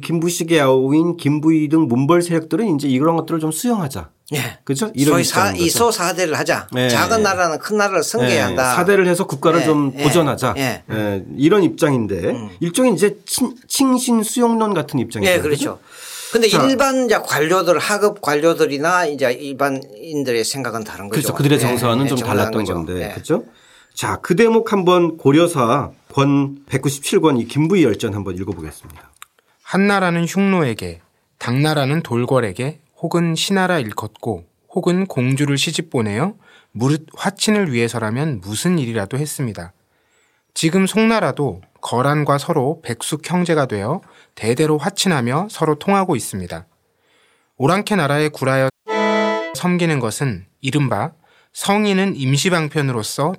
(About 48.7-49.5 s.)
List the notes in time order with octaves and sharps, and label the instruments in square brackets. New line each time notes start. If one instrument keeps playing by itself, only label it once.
[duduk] G#3 [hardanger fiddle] E4 B4 [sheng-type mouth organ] A4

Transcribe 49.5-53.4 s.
섬기는 것은 이른바 성인은 임시방편으로서